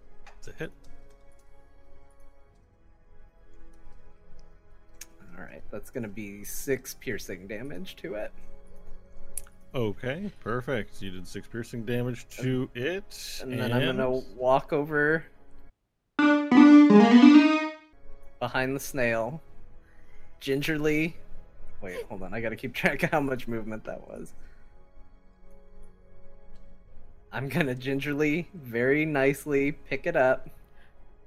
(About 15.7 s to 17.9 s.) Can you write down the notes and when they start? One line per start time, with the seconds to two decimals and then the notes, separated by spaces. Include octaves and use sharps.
16.19 D4
16.51 B3
16.57 D4
16.90 G#3
17.00 A#3
17.11 B3
17.22 D4
17.34 D#4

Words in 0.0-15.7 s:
It's a hit. All right, that's gonna be six piercing damage to it. Okay, perfect. You did six piercing damage to it, And then I'm gonna walk over